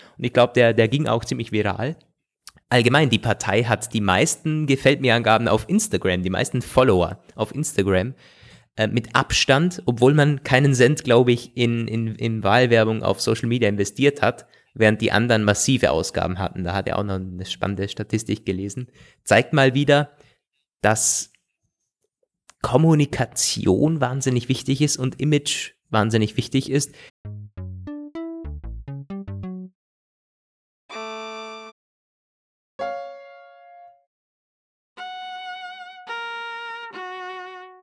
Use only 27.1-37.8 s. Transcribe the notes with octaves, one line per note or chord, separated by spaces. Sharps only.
G#2
F#2
D4
E4
D2
A1
C#3
G3
G2
F#3
A3 D6
C#5 F5
F#5
A#4
F#4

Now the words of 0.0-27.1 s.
und ich glaube, der, der ging auch ziemlich viral. Allgemein, die Partei hat die meisten Gefällt mir Angaben auf Instagram, die meisten Follower auf Instagram äh, mit Abstand, obwohl man keinen Cent, glaube ich, in, in, in Wahlwerbung auf Social Media investiert hat, während die anderen massive Ausgaben hatten. Da hat er auch noch eine spannende Statistik gelesen. Zeigt mal wieder, dass Kommunikation wahnsinnig wichtig ist und Image wahnsinnig wichtig ist.